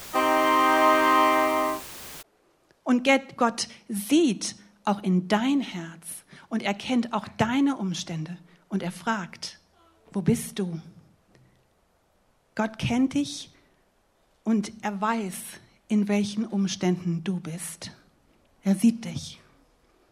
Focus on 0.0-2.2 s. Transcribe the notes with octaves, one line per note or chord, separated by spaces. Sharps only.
C4 D#4 G4 D#5 A#5 C6